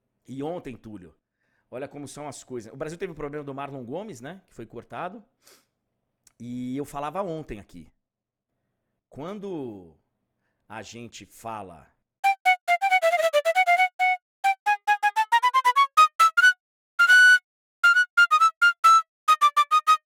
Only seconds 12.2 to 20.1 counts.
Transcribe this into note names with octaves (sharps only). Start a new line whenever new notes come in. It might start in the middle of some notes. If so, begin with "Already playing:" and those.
G5
F#5
F5
G5
F#5
E5
F5
D#5
E5
D5
E5
F#5
F5
F#5
F#5
G5
G#5
G#5
G#5
A5
A#5
B5
C6
B5
C#6
D#6
E6
F6
F#6
F6
F#6
F6
F#6
F6
D#6
E6
F6
E6
D#6
D6
D6
D#6
D#6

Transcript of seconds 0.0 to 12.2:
E ontem, Túlio, olha como são as coisas. O Brasil teve o problema do Marlon Gomes, né, que foi cortado. E eu falava ontem aqui. Quando a gente fala